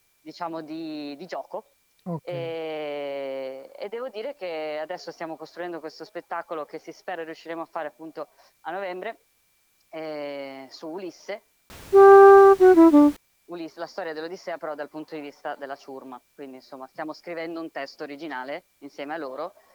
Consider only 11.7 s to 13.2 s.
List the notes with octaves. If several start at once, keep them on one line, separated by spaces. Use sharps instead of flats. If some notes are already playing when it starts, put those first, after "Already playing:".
G4
F#4
E4
D4